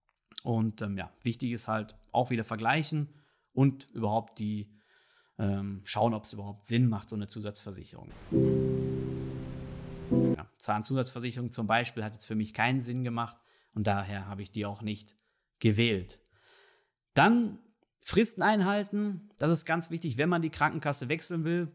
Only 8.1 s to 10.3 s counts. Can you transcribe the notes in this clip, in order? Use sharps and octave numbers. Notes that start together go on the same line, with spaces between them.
E2 C3 G3
C3 G3 B3 E4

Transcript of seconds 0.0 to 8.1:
Und ähm, ja, wichtig ist halt auch wieder vergleichen und überhaupt die ähm, schauen, ob es überhaupt Sinn macht, so eine Zusatzversicherung.